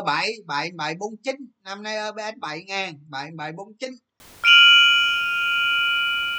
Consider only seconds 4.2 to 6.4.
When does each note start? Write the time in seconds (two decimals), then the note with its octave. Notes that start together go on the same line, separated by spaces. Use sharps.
4.44 F6 D7 D#7 F7 F#7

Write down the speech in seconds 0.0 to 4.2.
7 7 749 năm nay EPS 7 ngàn 7 749